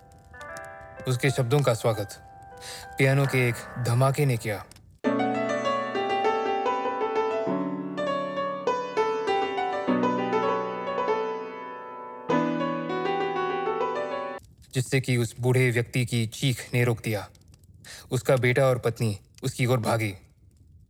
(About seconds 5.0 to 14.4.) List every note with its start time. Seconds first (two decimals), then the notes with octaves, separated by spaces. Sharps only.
5.04 B2 A3 C#4 D5
5.19 F#5
5.34 E5
5.49 D5
5.65 C#5
5.95 G4
6.09 G4
6.24 A4
6.45 G4
6.66 B4
6.85 B4
7.01 A4
7.15 A4
7.31 E5
7.46 D3 F#3 C#4
7.97 D5
8.07 C#5
8.37 C#5
8.67 B4
8.97 A4
9.27 G4
9.42 G4
9.57 F#5
9.72 D5
9.87 B2 F#3 B3 D4 C#5
10.03 B4
10.18 G4
10.33 A4
10.43 C#5
10.48 B4
10.87 C#5
10.98 B4
11.08 A4
12.29 E3 B3 D4 B4
12.60 C#5
12.89 F#4
13.05 G4
13.20 G4
13.36 F#4
13.50 G4
13.66 A4
13.81 B4
13.95 D5
14.11 C#5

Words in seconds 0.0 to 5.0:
उसके शब्दों का स्वागत पियानो के एक धमाके ने किया,